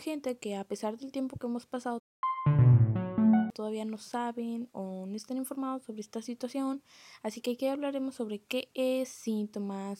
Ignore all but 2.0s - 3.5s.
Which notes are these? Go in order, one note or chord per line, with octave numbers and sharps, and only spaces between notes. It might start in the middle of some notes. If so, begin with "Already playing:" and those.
C6
D3
B2
A2
F#3
A3
F#5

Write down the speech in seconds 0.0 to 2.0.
gente que a pesar del tiempo que hemos pasado